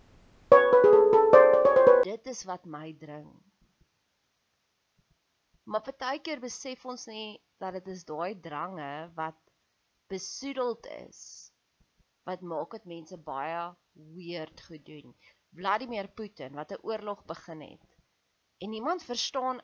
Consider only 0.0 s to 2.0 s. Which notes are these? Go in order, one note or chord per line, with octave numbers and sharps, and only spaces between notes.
B4 C#5
B4
G#4
A4
A4
C5 D5
D5
C#5
C5
B4 C#5